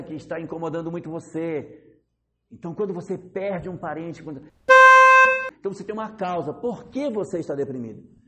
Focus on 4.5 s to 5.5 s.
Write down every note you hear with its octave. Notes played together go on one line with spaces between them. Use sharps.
C5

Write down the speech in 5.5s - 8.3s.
então você tem uma causa. Por que você está deprimido?